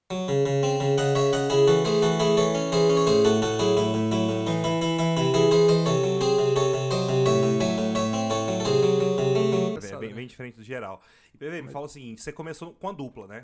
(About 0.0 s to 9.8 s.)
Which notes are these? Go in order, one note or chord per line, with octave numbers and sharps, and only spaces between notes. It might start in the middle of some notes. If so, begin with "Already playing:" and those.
F#3
C#3
C#3
C4
C#3
C#3 D#5 F#5
C#3 C#5 E5
C#3 D#5 F#5
C#3 E4 G#4
E3 F#4 A4
A3 G#4 C5
E3 F#4 A4
A3 E4 G#4
E3 A4 C#5
C#4
E3 G#4 C5
C#4
C#5
A2 G#4 C5
A2 F#4 A4
A2 F#4 A4
F#3 E4 G#4
A2 E4
A2
F#3 E4
A2
E3 D#4
E3 E4
E3 E4
E3 E4
C3 E4
E3 E4 G#4
E3 G#4 C5
E3 C5 D#5
C3 A4 C#5
F#3
C4 G#4 C5
C3
C3 A4 C#5
C3
F#3 C5 D#5
C3
A2 C#5 E5
A2
F#3 E5 G#5
A2
A2 C#5 E5
C4
A2 A4 C#5
F#3
A4
C3 G#4 C5
F#3
F#3
C3
A3
F#3